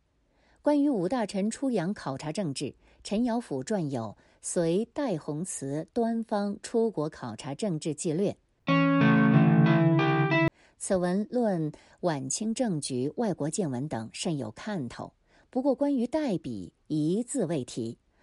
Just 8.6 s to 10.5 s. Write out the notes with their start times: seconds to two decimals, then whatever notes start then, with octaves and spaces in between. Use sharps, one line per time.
8.68 E3 C#4
9.00 C#3 A3
9.34 D3 E3
9.66 E4
9.99 G4
10.31 E4